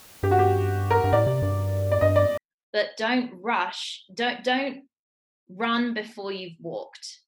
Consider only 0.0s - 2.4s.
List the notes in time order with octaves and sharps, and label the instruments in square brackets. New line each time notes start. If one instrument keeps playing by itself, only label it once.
[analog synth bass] G2 [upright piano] G4
[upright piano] F#4
G4
A#4
[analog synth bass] G2
[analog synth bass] A2 [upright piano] D5
[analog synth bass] C3
G2
[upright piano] D5
[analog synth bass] G2 [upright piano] D#5
[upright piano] D5